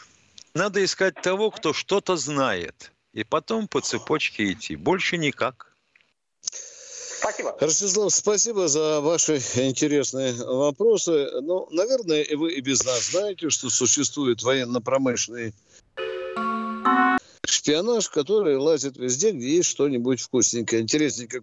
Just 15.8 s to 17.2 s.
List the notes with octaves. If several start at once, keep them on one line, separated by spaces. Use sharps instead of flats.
F#4 A4 C5
A3 C#6
B3 C4 F#4 C6 E6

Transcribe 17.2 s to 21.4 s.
шпионаж, который лазит везде, где есть что-нибудь вкусненькое, интересненькое.